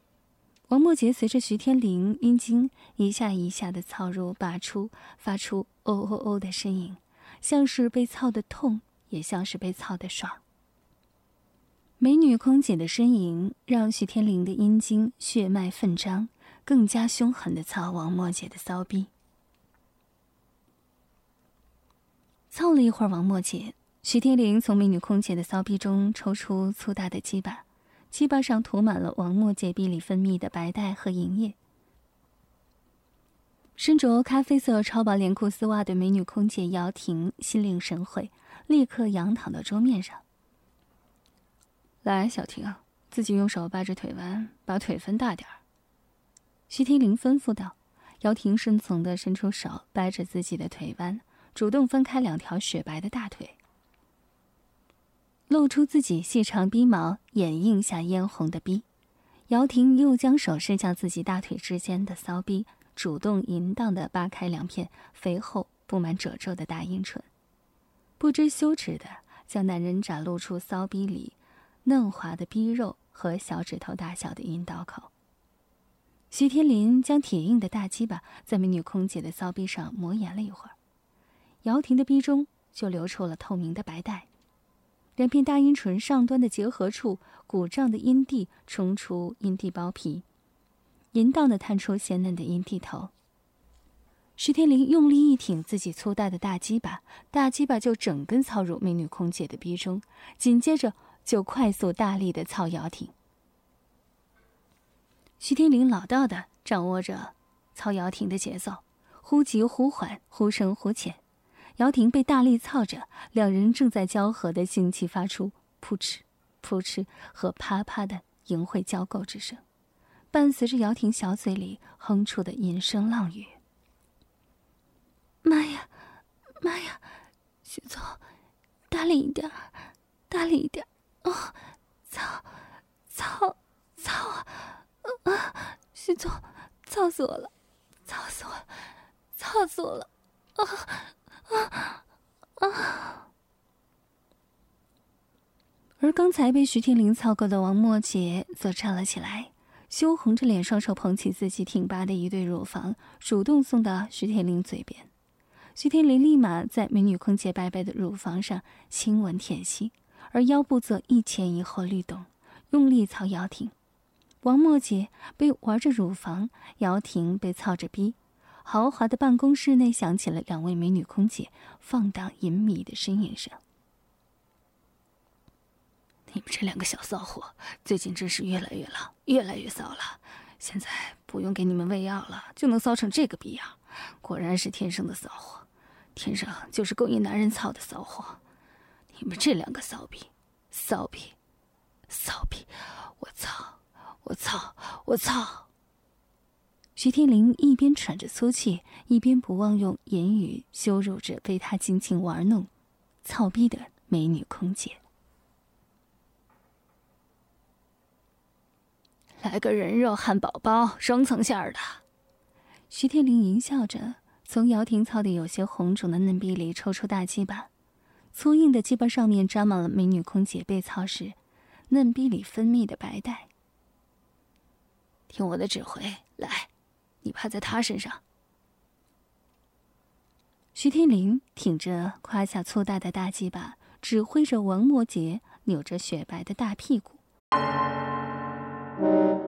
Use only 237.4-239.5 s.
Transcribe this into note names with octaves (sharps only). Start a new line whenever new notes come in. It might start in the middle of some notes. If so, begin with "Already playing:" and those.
F#1 D3 C6
F#3 G3 D#4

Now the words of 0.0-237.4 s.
王默杰随着徐天林阴茎一下一下的操入、拔出，发出“哦哦哦”的声音，像是被操的痛，也像是被操的爽。美女空姐的呻吟让徐天林的阴茎血脉奋张，更加凶狠的操王默杰的骚逼。凑了一会儿，王默姐，徐天林从美女空姐的骚逼中抽出粗大的鸡巴，鸡巴上涂满了王默姐壁里分泌的白带和银液。身着咖啡色超薄连裤丝袜的美女空姐姚婷心领神会，立刻仰躺到桌面上。来，小婷，自己用手掰着腿弯，把腿分大点儿。徐天林吩咐道。姚婷顺从的伸出手，掰着自己的腿弯。主动分开两条雪白的大腿，露出自己细长逼毛掩映下嫣红的逼。姚婷又将手伸向自己大腿之间的骚逼，主动淫荡的扒开两片肥厚布满褶皱的大阴唇，不知羞耻的将男人展露出骚逼里嫩滑的逼肉和小指头大小的阴道口。徐天林将铁硬的大鸡巴在美女空姐的骚逼上磨研了一会儿。姚婷的鼻中就流出了透明的白带，两片大阴唇上端的结合处，鼓胀的阴蒂冲出阴蒂包皮，淫荡的探出鲜嫩的阴蒂头。徐天林用力一挺自己粗大的大鸡巴，大鸡巴就整根操入美女空姐的逼中，紧接着就快速大力的操姚婷。徐天林老道的掌握着操姚婷的节奏，忽急忽缓，忽深忽浅。姚婷被大力操着，两人正在交合的性器发出扑哧、扑哧和啪啪的淫秽交媾之声，伴随着姚婷小嘴里哼出的淫声浪语。妈呀，妈呀，徐总，大力一点，大力一点！哦，操，操，操啊！啊，徐总，操死我了，操死我，操死我了！啊啊啊！而刚才被徐天林操过的王墨杰则站了起来，羞红着脸，双手捧起自己挺拔的一对乳房，主动送到徐天林嘴边。徐天林立马在美女空姐白白的乳房上亲吻舔吸，而腰部则一前一后律动，用力操姚婷。王墨杰被玩着乳房，姚婷被操着逼。豪华的办公室内响起了两位美女空姐放荡淫靡的呻吟声。你们这两个小骚货，最近真是越来越浪，越来越骚了。现在不用给你们喂药了，就能骚成这个逼样，果然是天生的骚货，天生就是勾引男人操的骚货。你们这两个骚逼，骚逼，骚逼！我操！我操！我操！徐天林一边喘着粗气，一边不忘用言语羞辱着被他尽情玩弄、操逼的美女空姐。来个人肉汉堡包，双层馅儿的。徐天林淫笑着，从姚婷操的有些红肿的嫩逼里抽出大鸡巴，粗硬的鸡巴上面沾满了美女空姐被操时嫩逼里分泌的白带。听我的指挥，来，趴在他身上。徐天林挺着胯下粗大的大鸡巴，指挥着王墨杰扭着雪白的大屁股。